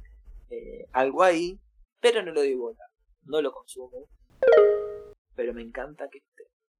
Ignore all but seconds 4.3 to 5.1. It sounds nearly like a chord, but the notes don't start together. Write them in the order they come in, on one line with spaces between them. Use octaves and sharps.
C5 A#4 D#5 G#4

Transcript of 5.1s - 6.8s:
pero me encanta que esté.